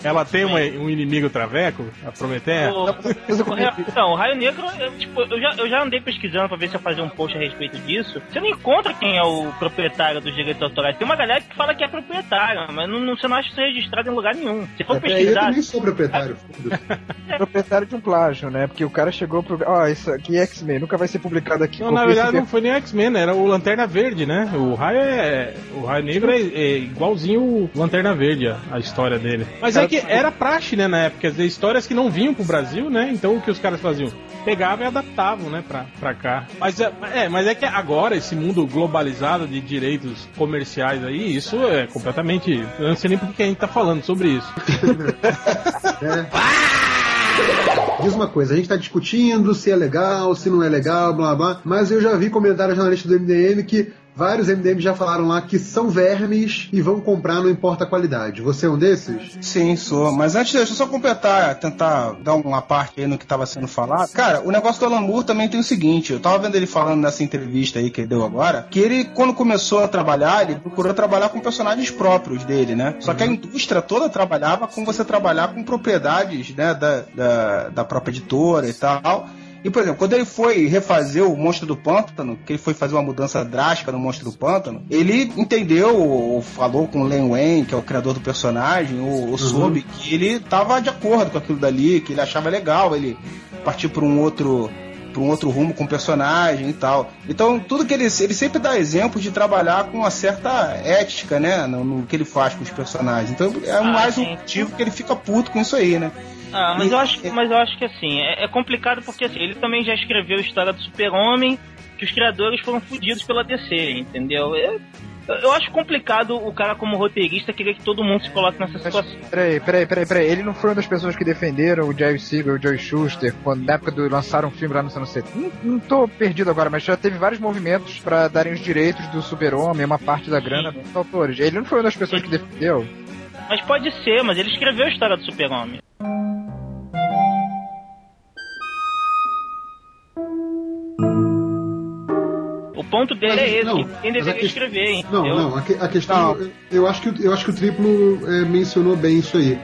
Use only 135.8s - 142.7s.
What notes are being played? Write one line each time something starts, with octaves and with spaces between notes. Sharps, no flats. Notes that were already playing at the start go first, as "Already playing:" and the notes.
G#3 G5
C2
E3 F5
G3 G5
G6
D#6
E4
A2 E3 E4 D#6
D#4 F#4 G4 D#5